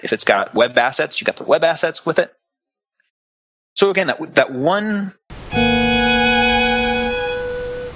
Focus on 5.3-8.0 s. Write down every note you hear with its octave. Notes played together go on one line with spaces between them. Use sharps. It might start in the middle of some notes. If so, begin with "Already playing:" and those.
G#1 A#3 B4 F#5 G#5